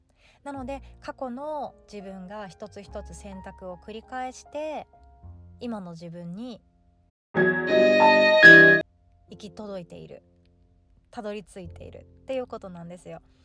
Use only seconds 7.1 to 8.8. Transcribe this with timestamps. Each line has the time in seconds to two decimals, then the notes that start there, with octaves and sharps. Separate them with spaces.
7.34 E2 F#3 G#6
7.68 G1 D#5
8.00 A5
8.43 G2 E3 G#6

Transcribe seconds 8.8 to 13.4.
行き届いている。たどり着いている。っていうことなんですよ。